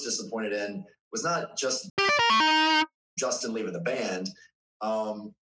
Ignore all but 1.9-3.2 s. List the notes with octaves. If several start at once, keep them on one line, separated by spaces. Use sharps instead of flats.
G4
D5
A#4
A3
D#4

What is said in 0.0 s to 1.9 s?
disappointed in was not just